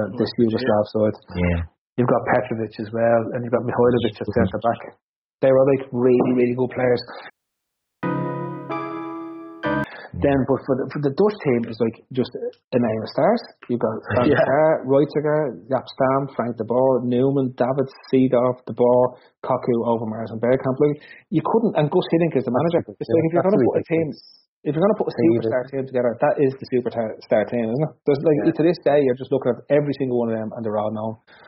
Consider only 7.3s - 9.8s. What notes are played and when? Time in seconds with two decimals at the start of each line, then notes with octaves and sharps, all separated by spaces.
8.03 C#3 F3 D#4 B4 D#5
8.70 E4 G#4 D6
9.63 C#2 D4 D#4 B4 D5 G6